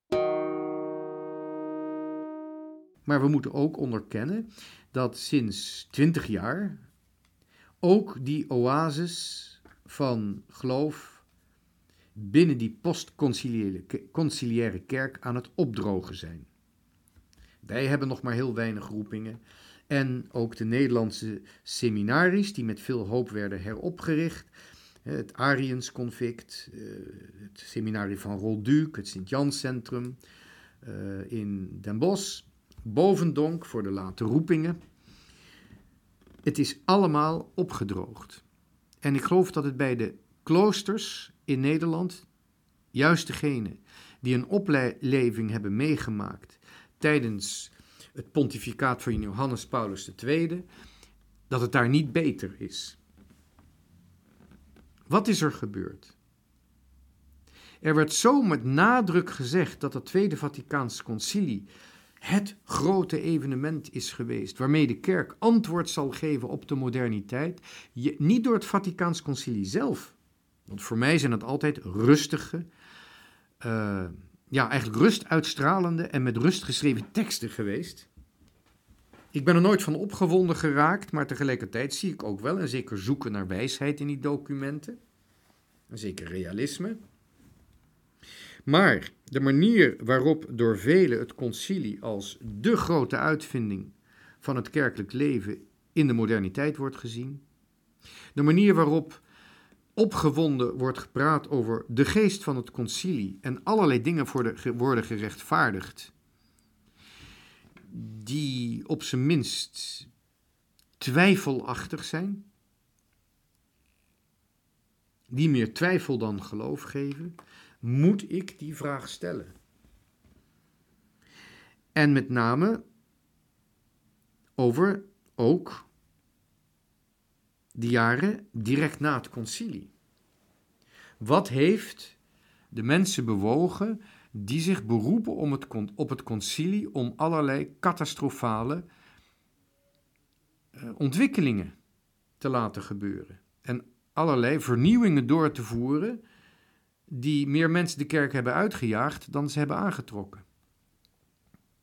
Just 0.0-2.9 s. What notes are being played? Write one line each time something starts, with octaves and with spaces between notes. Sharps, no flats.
D#3 D#4 F#4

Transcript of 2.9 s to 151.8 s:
Maar we moeten ook onderkennen dat sinds twintig jaar ook die oases van geloof binnen die postconciliaire kerk aan het opdrogen zijn. Wij hebben nog maar heel weinig roepingen. En ook de Nederlandse seminaries, die met veel hoop werden heropgericht. Het Ariënsconvict, eh, het seminarie van Rolduc, het Sint-Jans Centrum eh, in Den Bosch, Bovendonk voor de late roepingen. Het is allemaal opgedroogd. En ik geloof dat het bij de kloosters in Nederland, juist degene die een opleving hebben meegemaakt tijdens het pontificaat van Johannes Paulus II, dat het daar niet beter is. Wat is er gebeurd? Er werd zo met nadruk gezegd dat het Tweede Vaticaans Concilie het grote evenement is geweest, waarmee de kerk antwoord zal geven op de moderniteit, niet door het Vaticaans Concilie zelf. Want voor mij zijn het altijd rustige, uh, ja, eigenlijk rust uitstralende en met rust geschreven teksten geweest. Ik ben er nooit van opgewonden geraakt, maar tegelijkertijd zie ik ook wel, en zeker zoeken naar wijsheid in die documenten, en zeker realisme. Maar de manier waarop door velen het concilie als de grote uitvinding van het kerkelijk leven in de moderniteit wordt gezien, de manier waarop opgewonden wordt gepraat over de geest van het concilie en allerlei dingen worden gerechtvaardigd, die op zijn minst twijfelachtig zijn, die meer twijfel dan geloof geven, moet ik die vraag stellen? En met name over ook de jaren direct na het concilie. Wat heeft de mensen bewogen die zich beroepen om op het concilie om allerlei catastrofale uh, ontwikkelingen te laten gebeuren en allerlei vernieuwingen door te voeren die meer mensen de kerk hebben uitgejaagd dan ze hebben aangetrokken.